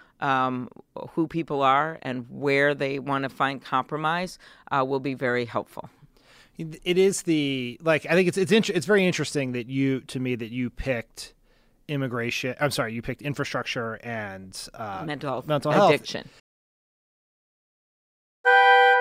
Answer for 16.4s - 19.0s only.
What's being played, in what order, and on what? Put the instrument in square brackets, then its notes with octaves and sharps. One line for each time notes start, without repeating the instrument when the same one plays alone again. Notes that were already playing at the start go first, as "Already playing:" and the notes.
[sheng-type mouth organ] B4 [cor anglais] G5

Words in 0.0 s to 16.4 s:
um, who people are and where they want to find compromise uh, will be very helpful. It is the like I think it's it's int- it's very interesting that you to me that you picked immigration. I'm sorry, you picked infrastructure and uh, Mental health, mental health addiction.